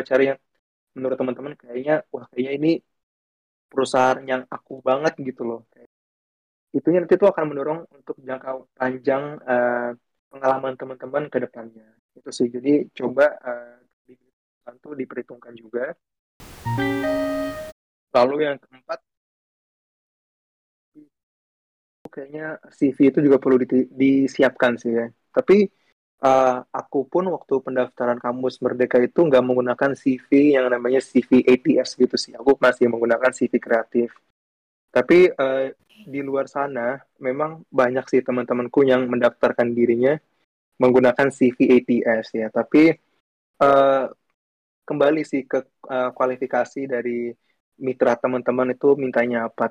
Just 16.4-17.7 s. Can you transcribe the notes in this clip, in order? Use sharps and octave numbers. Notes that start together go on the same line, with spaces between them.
A#2 A#5
C#4 G4 G6 B6
D#5